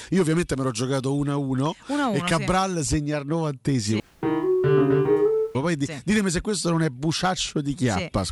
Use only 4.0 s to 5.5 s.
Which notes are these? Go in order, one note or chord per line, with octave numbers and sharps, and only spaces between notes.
D#3 E4
F#4
D3 G4
C#3
G4
D3
D#3 G#4
G#4
A4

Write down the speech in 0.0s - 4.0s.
Io ovviamente me l'ho giocato 1-1 1-1, e sì. Cabral segna al novantesimo.